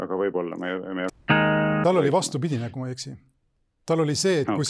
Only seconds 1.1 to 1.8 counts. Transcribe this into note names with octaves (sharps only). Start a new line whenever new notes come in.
D#2 D#3 G#3 D#4